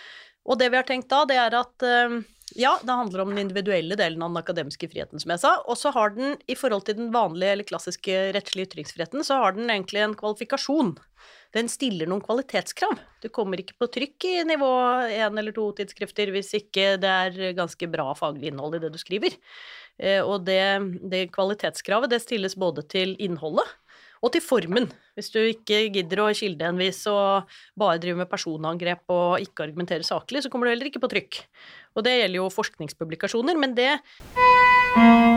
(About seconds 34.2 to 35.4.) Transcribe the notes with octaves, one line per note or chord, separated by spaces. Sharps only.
B4
A#3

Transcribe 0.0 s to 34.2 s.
Og det vi har tenkt da, det er at ja, det handler om den individuelle delen av den akademiske friheten, som jeg sa. Og så har den, i forhold til den vanlige eller klassiske rettslige ytringsfriheten, så har den egentlig en kvalifikasjon. Den stiller noen kvalitetskrav. Du kommer ikke på trykk i nivå én eller to tidsskrifter hvis ikke det er ganske bra faglig innhold i det du skriver. Eh, og det, det kvalitetskravet, det stilles både til innholdet og til formen. Hvis du ikke gidder å kildehenvise og bare driver med personangrep og ikke argumenterer saklig, så kommer du heller ikke på trykk. Og det gjelder jo forskningspublikasjoner, men det